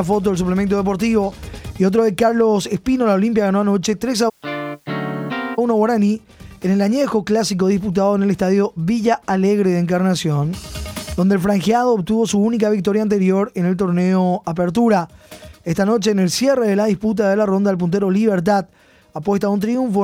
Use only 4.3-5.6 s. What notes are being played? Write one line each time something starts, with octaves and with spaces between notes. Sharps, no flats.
D3 D4 F4 D5
D3 F#3 A3 C#4 D#4
B3 C4 G4 A#4 F5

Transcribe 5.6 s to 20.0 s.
1 Guaraní en el añejo clásico disputado en el estadio Villa Alegre de Encarnación, donde el franjeado obtuvo su única victoria anterior en el torneo Apertura. Esta noche, en el cierre de la disputa de la ronda, el puntero Libertad apuesta a un triunfo